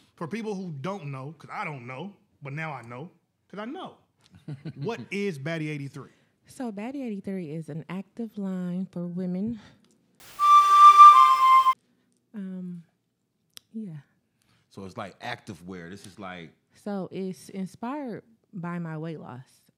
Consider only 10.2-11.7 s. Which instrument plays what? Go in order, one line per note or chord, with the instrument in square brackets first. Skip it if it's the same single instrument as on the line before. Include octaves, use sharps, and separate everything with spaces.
[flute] D6
C6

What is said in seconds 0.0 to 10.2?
For people who don't know, because I don't know, but now I know, because I know. what is Baddie 83? So Baddie 83 is an active line for women.